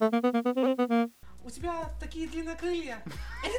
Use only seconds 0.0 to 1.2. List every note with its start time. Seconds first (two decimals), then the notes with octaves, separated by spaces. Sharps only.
0.01 A3
0.13 A#3
0.23 B3
0.34 A#3
0.45 B3
0.56 C4
0.63 B3
0.67 C4
0.78 B3
0.89 A#3